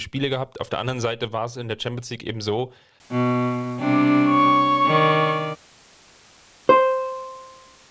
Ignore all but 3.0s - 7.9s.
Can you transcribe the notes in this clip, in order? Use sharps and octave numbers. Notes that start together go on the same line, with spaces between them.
B2
C3 G3 D4
C#5 C#6
D#3 D5
C5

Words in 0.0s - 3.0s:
Spiele gehabt. Auf der anderen Seite war es in der Champions League eben so,